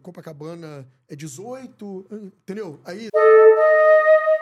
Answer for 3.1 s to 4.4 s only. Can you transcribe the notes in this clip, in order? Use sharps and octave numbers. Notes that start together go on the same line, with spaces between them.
A4 D#5
D#5